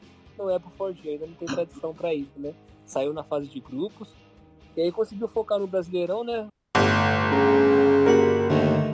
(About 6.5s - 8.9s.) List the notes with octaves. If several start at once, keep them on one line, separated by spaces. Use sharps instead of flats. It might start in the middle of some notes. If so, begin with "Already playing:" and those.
G1 A2
C#3 A#5
G3 A#3 F#4 A#4 F#5 B5
D#2 D3 D#3 A3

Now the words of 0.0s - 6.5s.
não é pro Fortinha, ainda não tem tradição pra isso, né? Saiu na fase de grupos. E aí conseguiu focar no Brasileirão, né?